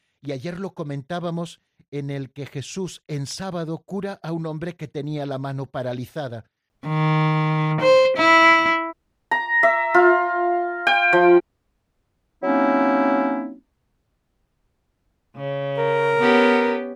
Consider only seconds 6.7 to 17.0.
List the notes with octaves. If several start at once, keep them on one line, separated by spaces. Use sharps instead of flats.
D#3
C5
E4
A#5
E5
F4
G5
F3
F#3 A#3 C4 C#4 D#4 E4
C#3
A#4
B3 C#4 G4